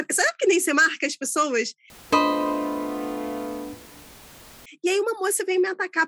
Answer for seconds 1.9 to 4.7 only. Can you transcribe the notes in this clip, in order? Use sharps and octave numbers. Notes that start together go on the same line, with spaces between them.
A3 B3 D4 F4 C5 D#5 B5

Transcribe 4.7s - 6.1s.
E aí uma moça veio me atacar.